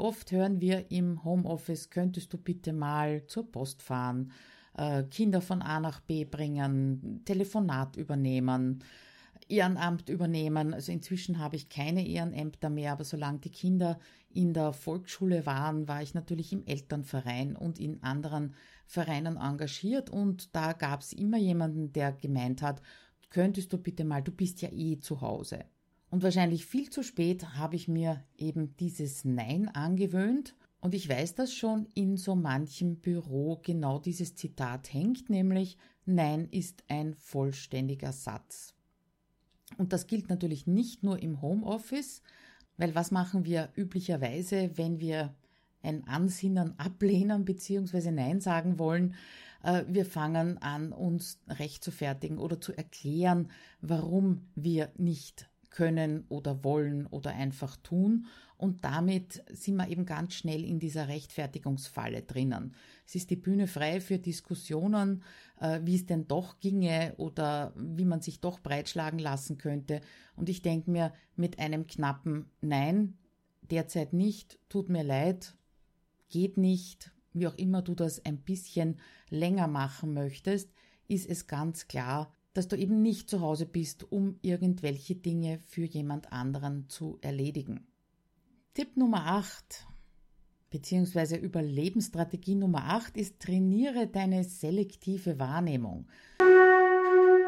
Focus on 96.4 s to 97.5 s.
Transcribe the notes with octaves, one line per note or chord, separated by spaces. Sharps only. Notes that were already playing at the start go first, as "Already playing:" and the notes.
Already playing: F#4
F#4
F#4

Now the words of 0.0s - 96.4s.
oft hören wir im Homeoffice, könntest du bitte mal zur Post fahren, äh, Kinder von A nach B bringen, Telefonat übernehmen, Ehrenamt übernehmen. Also inzwischen habe ich keine Ehrenämter mehr, aber solange die Kinder in der Volksschule waren, war ich natürlich im Elternverein und in anderen Vereinen engagiert und da gab es immer jemanden, der gemeint hat, könntest du bitte mal, du bist ja eh zu Hause. Und wahrscheinlich viel zu spät habe ich mir eben dieses Nein angewöhnt und ich weiß, dass schon in so manchem Büro genau dieses Zitat hängt, nämlich Nein ist ein vollständiger Satz. Und das gilt natürlich nicht nur im Homeoffice, weil was machen wir üblicherweise, wenn wir ein Ansinnen ablehnen bzw. Nein sagen wollen? Äh, wir fangen an, uns recht zu fertigen oder zu erklären, warum wir nicht können oder wollen oder einfach tun. Und damit sind wir eben ganz schnell in dieser Rechtfertigungsfalle drinnen. Es ist die Bühne frei für Diskussionen, äh, wie es denn doch ginge oder wie man sich doch breitschlagen lassen könnte. Und ich denke mir, mit einem knappen Nein, derzeit nicht, tut mir leid, geht nicht, wie auch immer du das ein bisschen länger machen möchtest, ist es ganz klar, dass du eben nicht zu Hause bist, um irgendwelche Dinge für jemand anderen zu erledigen. Tipp Nummer 8 beziehungsweise Überlebensstrategie Nummer 8 ist trainiere deine selektive Wahrnehmung.